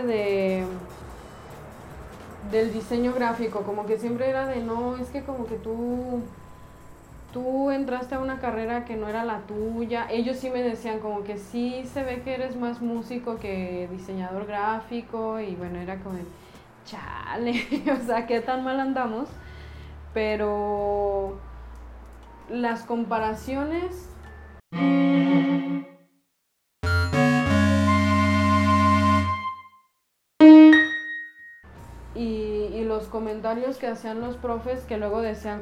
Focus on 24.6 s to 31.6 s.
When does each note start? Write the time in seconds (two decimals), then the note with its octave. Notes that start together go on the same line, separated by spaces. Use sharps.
24.73 F3 C#4
26.83 F2 F6
27.13 D3 B3 C#5
27.46 F#2 G#3
27.87 C6
30.40 D#4
30.73 A#6